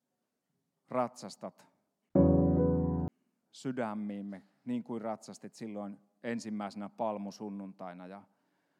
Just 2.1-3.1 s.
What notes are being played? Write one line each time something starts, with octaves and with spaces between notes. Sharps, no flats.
E2 C#3 F#3 B3 C#5
B4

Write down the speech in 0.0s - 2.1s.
ratsastat